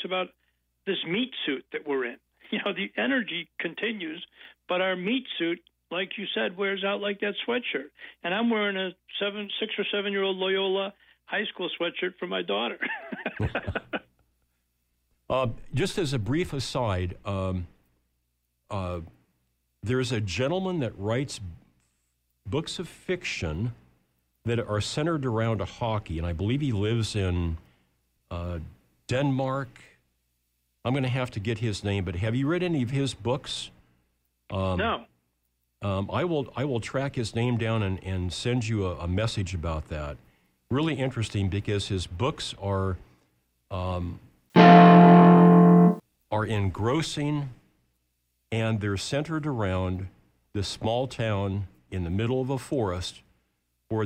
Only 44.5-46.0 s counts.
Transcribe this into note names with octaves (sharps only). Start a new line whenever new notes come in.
F3 A3 D#4 F4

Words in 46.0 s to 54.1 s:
are engrossing, and they're centered around this small town in the middle of a forest where